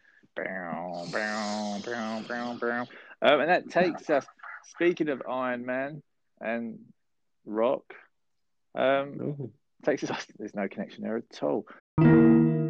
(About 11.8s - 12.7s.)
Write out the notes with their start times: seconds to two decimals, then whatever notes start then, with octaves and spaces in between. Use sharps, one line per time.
11.98 D#3
12.01 E4
12.05 A#3